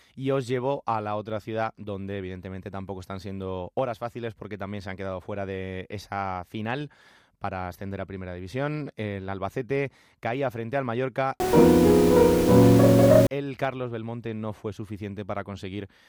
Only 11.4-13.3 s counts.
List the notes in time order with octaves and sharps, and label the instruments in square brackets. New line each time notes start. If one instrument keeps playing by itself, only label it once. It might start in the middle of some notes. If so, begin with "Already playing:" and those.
Already playing: [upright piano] F#4
[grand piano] F2 F3 B3 D#4 [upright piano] A#4
[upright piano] G#4
B4
A#4
[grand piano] A#2 F#3 C#4 [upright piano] B4
[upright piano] C#5
C#5
D#5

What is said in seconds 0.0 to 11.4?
y os llevo a la otra ciudad donde evidentemente tampoco están siendo horas fáciles porque también se han quedado fuera de esa final para ascender a Primera División. El Albacete caía frente al Mallorca.